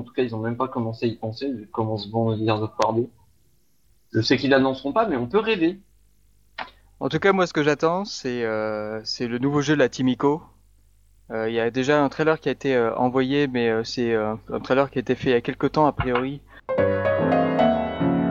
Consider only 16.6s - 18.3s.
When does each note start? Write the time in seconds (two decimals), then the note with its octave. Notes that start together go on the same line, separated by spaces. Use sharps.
16.69 C5
16.78 G2 B4 C#5
17.05 C#5 D#5
17.18 E3 A3 C4
17.32 D#5 F5
17.59 D#2 E5 F#5
18.00 C#3 F3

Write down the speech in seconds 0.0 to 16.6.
En tout cas, ils ont même pas commencé à y penser. Comment se vend Gears of War 2. Je sais qu'ils l'annonceront pas, mais on peut rêver. En tout cas, moi, ce que j'attends, c'est euh, c'est le nouveau jeu de la Timico. Euh, il y a déjà un trailer qui a été euh, envoyé, mais euh, c'est un trailer qui a été fait il y a quelques temps a priori.